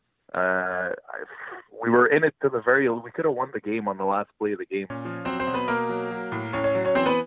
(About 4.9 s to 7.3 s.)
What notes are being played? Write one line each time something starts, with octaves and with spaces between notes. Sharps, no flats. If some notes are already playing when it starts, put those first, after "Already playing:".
Already playing: A#2 C#4 C#5
F3
F#3 C4 C5
C4 C5
B2
B3 B4
B2 A#3 A#4
F#3
F#3
A2
A2 C#4 C#5
C#4 C#5
F#3
C#4 C#5
E3 C4 C5
B3 B4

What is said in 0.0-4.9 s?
Uh, we were in it to the very. We could have won the game on the last play of the game.